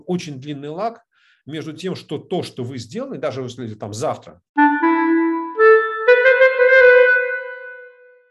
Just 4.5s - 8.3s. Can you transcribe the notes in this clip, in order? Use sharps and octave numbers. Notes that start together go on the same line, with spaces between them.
D4
E4
A4
B4
C5
C5
B4
C5
B4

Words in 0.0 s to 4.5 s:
очень длинный лаг между тем, что то, что вы сделали, даже если там завтра